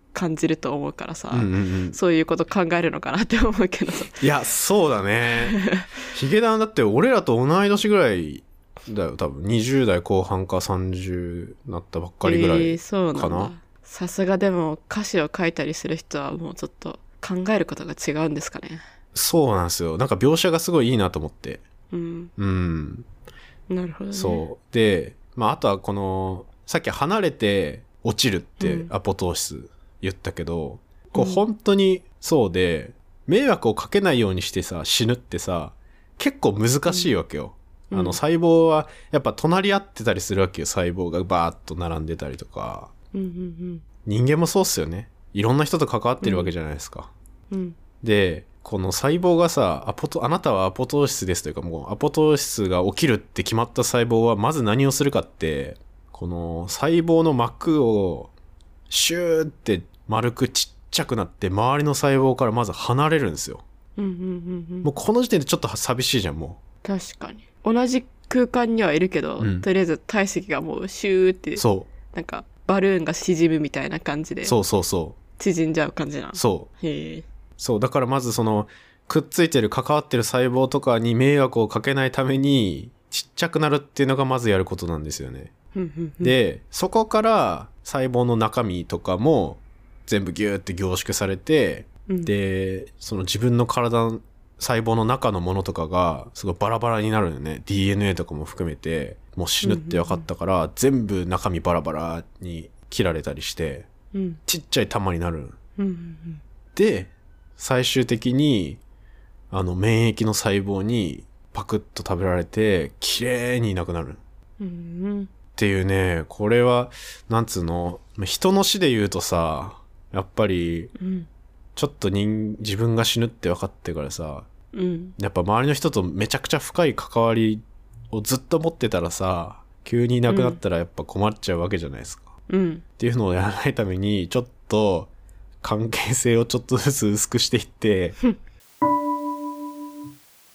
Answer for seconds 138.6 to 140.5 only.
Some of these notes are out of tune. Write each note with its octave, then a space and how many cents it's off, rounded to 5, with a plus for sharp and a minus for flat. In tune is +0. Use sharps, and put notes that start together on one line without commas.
D4 +0 B5 +0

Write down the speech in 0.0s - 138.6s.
感じると思うからさ、うんうんうん。そういうこと考えるのかなって思うけどさ。いや、そうだね。ヒゲダンだって俺らと同い年ぐらいだよ、多分。20代後半か30なったばっかりぐらえーい。そうな。さすがでも歌詞を書いたりする人はもうちょっと考えることが違うんですかね。そうなんですよ。なんか描写がすごいいいなと思って。うん。うん。なるほどね。そう。で、まあ、あとはこの、さっき離れて落ちるってうんアポトーシス言ったけど、こううん本当にそうで、迷惑をかけないようにしてさ、死ぬってさ、結構難しいわけよ。うんあの細胞はやっぱ隣り合ってたりするわけよ。細胞がバーッと並んでたりとか。うんうん人間もそうっすよね。いろんな人と関わってるわけじゃないですか。うん。うん。で、この細胞がさ、アポト、あなたはアポトーシスですというかもうアポトーシスが起きるって決まった細胞はまず何をするかって、この細胞の膜をシューって丸くちっちゃくなって周りの細胞からまず離れるんですよ。うんうんうんうん。もうこの時点でちょっと寂しいじゃん、も確かに。同じ空間にはいるけど、うんとりあえず体積がもうシューってう。、そなんかバルーンが縮むみたいな感じでう。、そうそうそ縮んじゃう感じなう。。そう。へえ。そう。だからまずその、くっついてる、関わってる細胞とかに迷惑をかけないために、ちっちゃくなるっていうのがまずやることなんですよね。で、そこから細胞の中身とかも全部ギューって凝縮されて、うん、で、その自分の体の細胞の中のものとかがすごいバラバラになるのよね。DNA とかも含めて、もう死ぬって分かったから、全部中身バラバラに切られたりして、うん、ちっちゃい玉になる。うん、うんで、最終的に、あの、免疫の細胞にパクッと食べられて、綺麗にいなくなる。うん、うん、っていうね、これは、なんつうの、人の死で言うとさ、やっぱり、うん、ちょっと人、自分が死ぬって分かってからさ、うん、やっぱ周りの人とめちゃくちゃ深い関わりをずっと持ってたらさ、急にいなくなったらやっぱ困っちゃうわけじゃないですか。うん、っていうのをやらないために、ちょっと関係性をちょっとずつ薄くしていって、